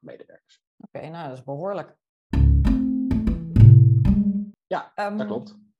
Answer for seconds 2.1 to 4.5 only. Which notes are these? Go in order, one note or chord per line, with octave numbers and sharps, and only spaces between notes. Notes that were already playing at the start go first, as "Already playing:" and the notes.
C#2 G#2
A3 C4
A3
E3
A2 C3
G3 G#3